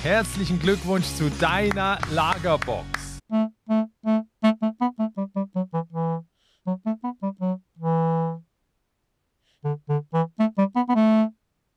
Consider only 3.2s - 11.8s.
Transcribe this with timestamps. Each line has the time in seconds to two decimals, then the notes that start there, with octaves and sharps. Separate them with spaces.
3.32 A3
3.69 A3
4.06 A3
4.43 A3
4.62 A3
4.81 B3
4.99 A3
5.17 G3
5.36 G3
5.56 F#3
5.74 E3
5.93 E3
6.67 F#3
6.86 A3
7.04 B3
7.23 G3
7.41 F#3
7.79 E3
9.64 D3
9.89 D3
10.14 E3
10.40 A3
10.58 G3
10.76 B3
10.89 B3
10.95 A3